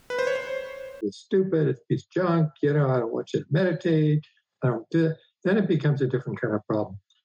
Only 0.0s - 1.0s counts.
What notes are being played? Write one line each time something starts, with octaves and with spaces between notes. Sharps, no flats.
B4
C5
C#5
C5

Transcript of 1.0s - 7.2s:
it's stupid. It's piece junk. You know, I don't want you to meditate. I don't do it." Then it becomes a different kind of problem,